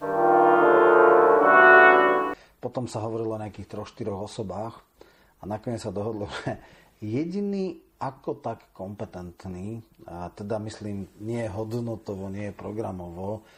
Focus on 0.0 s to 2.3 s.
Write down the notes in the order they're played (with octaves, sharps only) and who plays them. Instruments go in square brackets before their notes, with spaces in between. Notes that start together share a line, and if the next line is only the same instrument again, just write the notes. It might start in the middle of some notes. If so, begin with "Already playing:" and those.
Already playing: [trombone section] G2 D#3 G3
D#4 F4
D#2 D3 F#3 A3
A1 G2 D3 E4 F#4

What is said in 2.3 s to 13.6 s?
Potom sa hovorilo o nejakých troch, štyroch osobách a nakoniec sa dohodlo, že jediný ako tak kompetentný, a teda myslím nie hodnotovo, nie programovo,